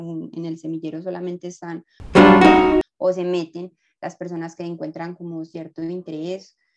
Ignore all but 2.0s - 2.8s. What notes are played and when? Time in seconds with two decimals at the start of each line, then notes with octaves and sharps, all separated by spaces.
2.15 F#3 G3 B3 D4 F4
2.41 D#4 F#4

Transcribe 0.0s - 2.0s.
en el semillero solamente están